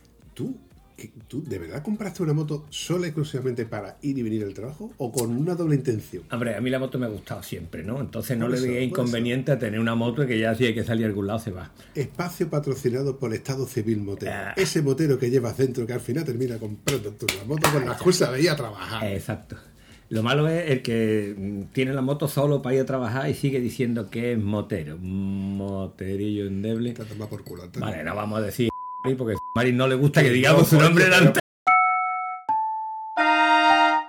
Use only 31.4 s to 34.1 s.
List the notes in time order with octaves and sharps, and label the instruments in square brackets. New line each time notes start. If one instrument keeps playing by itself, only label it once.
[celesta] F#5 E6 C#7
A5
[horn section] D#4 F5 A#5
[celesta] G5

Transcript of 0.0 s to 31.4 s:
¿Tú, ¿Tú de verdad compraste una moto sola y exclusivamente para ir y venir al trabajo o con una doble intención? Hombre, a mí la moto me ha gustado siempre, ¿no? Entonces no le veía inconveniente a tener una moto que ya si hay que salir a algún lado se va. Espacio patrocinado por Estado Civil Motero. Ah. Ese motero que llevas dentro que al final termina comprando tú la moto con la excusa de ir a trabajar. Exacto. Lo malo es el que mm, tiene la moto solo para ir a trabajar y sigue diciendo que es motero. Moterillo endeble. Te por culo. Vale, no vamos a decir Porque a Mari no le gusta que digamos su No, nombre coño, delante.